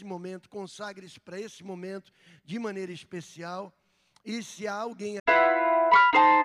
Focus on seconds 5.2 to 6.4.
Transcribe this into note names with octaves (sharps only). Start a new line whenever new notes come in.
E4 F4 B4 F#5
B5 C#6 F6
D#4 C5 A5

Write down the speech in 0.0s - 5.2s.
momento. Consagre-se para esse momento de maneira especial. E se há alguém